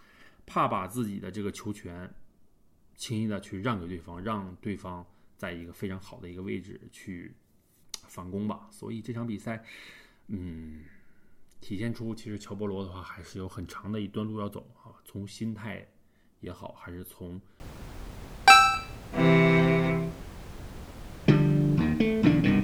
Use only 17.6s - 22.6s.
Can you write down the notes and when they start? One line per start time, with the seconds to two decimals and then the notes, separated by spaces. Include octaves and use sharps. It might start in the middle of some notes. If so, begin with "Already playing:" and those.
18.48 G5 E6
19.14 C3 E3
21.28 D3 F3 G3
21.77 D#2 D#3
22.00 A3
22.23 B1 E2 D3 D4
22.44 C2 G2 B2 D#3